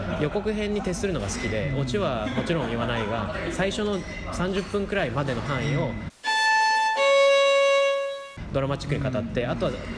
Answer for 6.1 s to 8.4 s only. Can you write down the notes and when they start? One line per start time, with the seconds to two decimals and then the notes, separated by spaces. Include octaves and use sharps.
6.25 A5
6.97 C#5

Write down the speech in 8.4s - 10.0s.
ドラマチックに語ってあとは